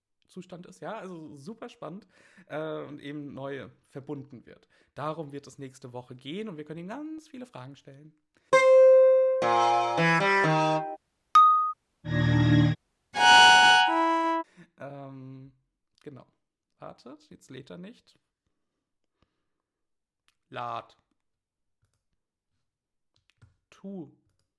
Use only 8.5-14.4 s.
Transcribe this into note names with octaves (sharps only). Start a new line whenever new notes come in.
C5
A#2
E3
G3
D#3
D#6
D#2 A#2 D#3 D4 G#6 A#6
F#5 G#5 A#5 F#6
E4